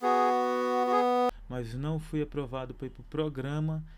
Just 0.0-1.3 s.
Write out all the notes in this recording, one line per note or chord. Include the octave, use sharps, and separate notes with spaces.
B3 F#4 G#4
F#4
G#4